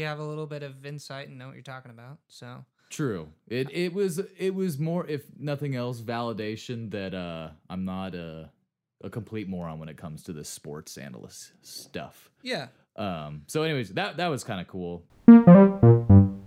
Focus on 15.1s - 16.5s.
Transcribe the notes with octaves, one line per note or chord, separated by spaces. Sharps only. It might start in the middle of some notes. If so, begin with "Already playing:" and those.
A#3
F3
G3
A#2
G2